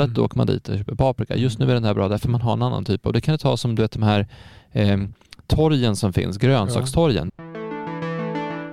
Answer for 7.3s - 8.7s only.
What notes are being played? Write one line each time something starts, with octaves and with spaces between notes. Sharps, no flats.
E3
A3
D4
E3
E3
A3
D4
E3